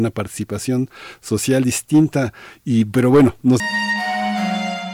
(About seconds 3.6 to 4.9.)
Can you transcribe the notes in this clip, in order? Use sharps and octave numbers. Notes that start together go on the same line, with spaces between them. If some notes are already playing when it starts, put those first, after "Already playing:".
Already playing: G#3 A#5
G#3 F#5
F#3 F5
F#3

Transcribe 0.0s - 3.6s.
una participación social distinta. Y, pero bueno, nos